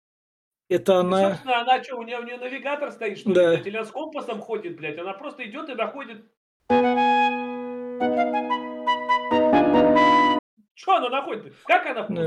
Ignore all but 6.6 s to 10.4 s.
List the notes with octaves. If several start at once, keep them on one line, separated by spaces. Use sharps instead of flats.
B3 G#5
F#5
G#5
B3 D#4 F#5
F5
G#5
B5
B5
B5
B3 D#4 A#5
D4 F4 G#5
B3 D#4 A#5
B5